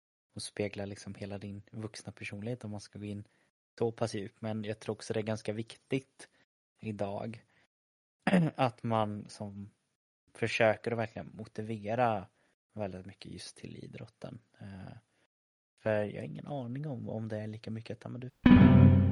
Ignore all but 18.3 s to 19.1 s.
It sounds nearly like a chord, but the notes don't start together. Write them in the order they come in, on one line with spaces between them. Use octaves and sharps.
B3 G3 F#2 C3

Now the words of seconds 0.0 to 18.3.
att spegla liksom hela din vuxna personlighet om man ska gå in så pass djupt. Men jag tror också det är ganska viktigt idag att man som försöker att verkligen motivera väldigt mycket just till idrotten. Eh, för jag har ingen aning om om det är lika mycket att ja, men du